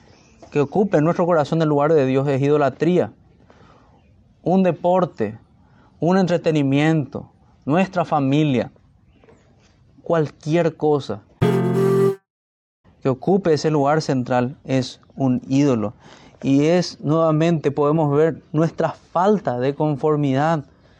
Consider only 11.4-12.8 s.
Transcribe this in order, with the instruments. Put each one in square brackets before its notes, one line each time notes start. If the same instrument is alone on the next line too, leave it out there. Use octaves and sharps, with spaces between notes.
[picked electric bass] C3 F3 A3 [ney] G#4
[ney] G4
F#4
G4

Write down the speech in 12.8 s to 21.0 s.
que ocupe ese lugar central es un ídolo. Y es nuevamente podemos ver nuestra falta de conformidad